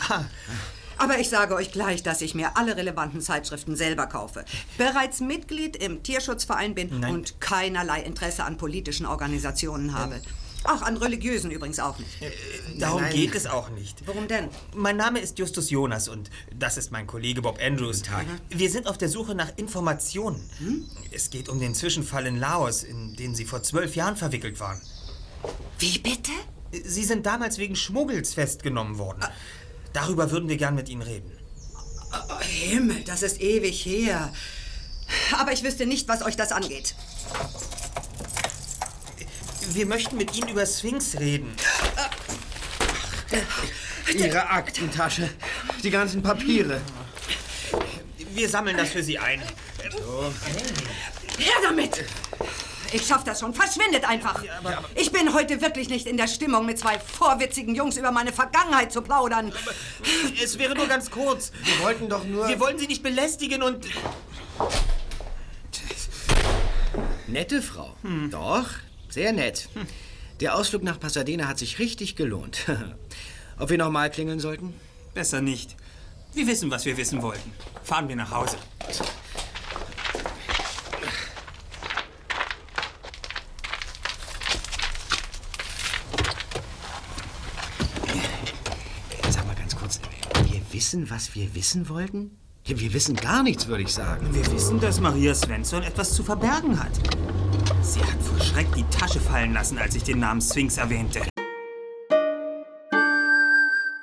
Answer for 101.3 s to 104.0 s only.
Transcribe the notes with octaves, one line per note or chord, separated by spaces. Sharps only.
A#4
D4 D#5
D4 A4 G6